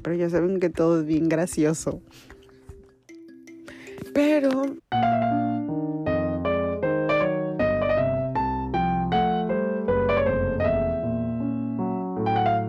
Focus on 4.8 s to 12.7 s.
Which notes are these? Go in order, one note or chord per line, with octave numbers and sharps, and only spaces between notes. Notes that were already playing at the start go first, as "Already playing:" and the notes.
A#2 F#5
F5
E5
F5
D4
D#3
F2 D#5
G#3 D5
D#3 C5
D5
F#3 C#5
G1 D#5
D5
D#5
C3 E5
C2 A5
F3 G5
A3 F#5
G3 C5
F#1 B4
D5
C#5
F1 C5
D#5
E2 E5
A#2
C#4
F#3
A2
G5
F#5
F5